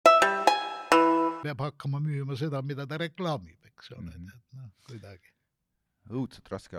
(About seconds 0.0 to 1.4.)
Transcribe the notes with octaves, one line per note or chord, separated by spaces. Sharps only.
E5
G3
G#5
E3